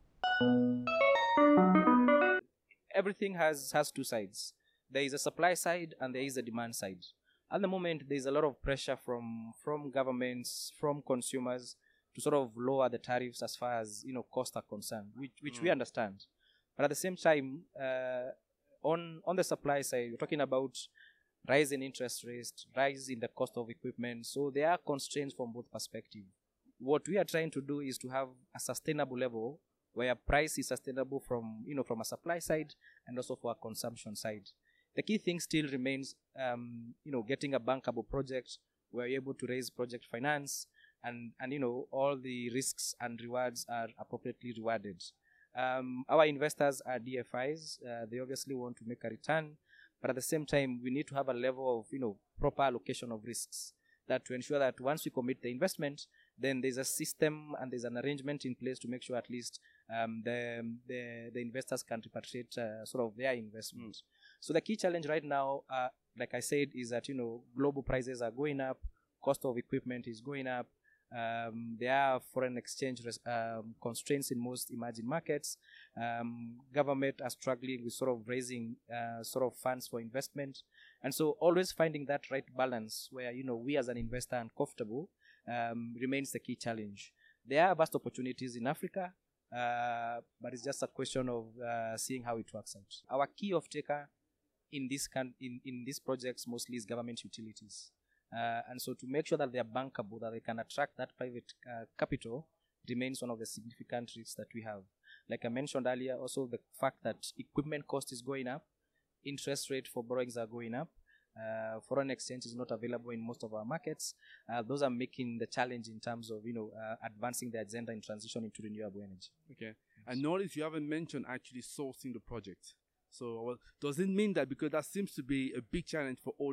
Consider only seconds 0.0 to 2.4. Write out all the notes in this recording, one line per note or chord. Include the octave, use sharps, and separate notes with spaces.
F#5
B2
E5
C#5
A#5
D4
F#3
D#4
B3
D4
F#4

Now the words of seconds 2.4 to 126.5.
everything has has two sides. There is a supply side and there is a demand side. At the moment, there is a lot of pressure from from governments, from consumers to sort of lower the tariffs as far as you know costs are concerned, which which we understand. But at the same time, uh, on on the supply side, we're talking about rise in interest rates, rise in the cost of equipment. So there are constraints from both perspectives. What we are trying to do is to have a sustainable level where price is sustainable from you know from a supply side and also for a consumption side. The key thing still remains um, you know getting a bankable project where you're able to raise project finance and and you know all the risks and rewards are appropriately rewarded. Um, our investors are DFIs. Uh, they obviously want to make a return, but at the same time, we need to have a level of you know proper allocation of risks that to ensure that once we commit the investment, then there's a system and there's an arrangement in place to make sure at least um, the, the, the investors can repatriate uh, sort of their investment. Mm. So the key challenge right now, uh, like I said, is that you know global prices are going up, cost of equipment is going up. Um, there are foreign exchange res- um, constraints in most emerging markets. Um, government are struggling with sort of raising uh, sort of funds for investment, and so always finding that right balance where you know we as an investor are comfortable um, remains the key challenge. There are vast opportunities in Africa, uh, but it's just a question of uh, seeing how it works out. Our key off taker in this can in, in these projects mostly is government utilities. Uh, and so to make sure that they are bankable, that they can attract that private uh, capital, remains one of the significant risks that we have. Like I mentioned earlier, also the fact that equipment cost is going up, interest rate for borrowings are going up, uh, foreign exchange is not available in most of our markets. Uh, those are making the challenge in terms of you know uh, advancing the agenda in transition into renewable energy. Okay, I notice you haven't mentioned actually sourcing the project. So does it mean that because that seems to be a big challenge for all